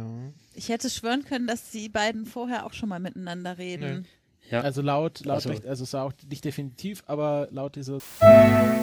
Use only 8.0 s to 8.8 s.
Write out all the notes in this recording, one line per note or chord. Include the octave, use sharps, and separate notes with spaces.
A1 G#2 B2 A3 E5